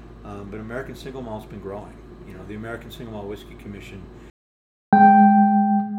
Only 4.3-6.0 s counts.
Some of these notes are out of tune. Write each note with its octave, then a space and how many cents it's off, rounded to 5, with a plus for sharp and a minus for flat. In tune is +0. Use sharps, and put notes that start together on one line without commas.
G#3 +0 G5 +0